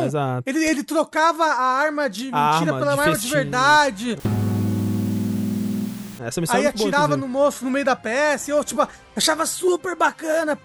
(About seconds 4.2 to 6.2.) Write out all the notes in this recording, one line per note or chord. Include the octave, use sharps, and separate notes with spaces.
G#2 B2 F#3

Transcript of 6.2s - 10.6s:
Essa missão aí é muito boa, atirava inclusive. no moço no meio da peça. E eu, tipo, achava super bacana.